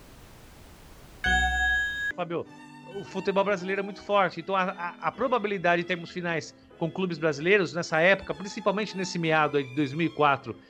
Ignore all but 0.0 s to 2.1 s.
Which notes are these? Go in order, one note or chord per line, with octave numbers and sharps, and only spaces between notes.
B1 F#5 G#6 G7